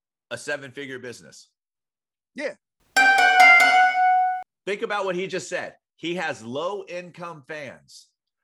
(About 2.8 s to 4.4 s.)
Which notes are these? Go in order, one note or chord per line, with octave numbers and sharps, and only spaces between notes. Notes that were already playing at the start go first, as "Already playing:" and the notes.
G5
F#5
F5
F#5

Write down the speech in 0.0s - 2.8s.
a seven figure business. Yeah.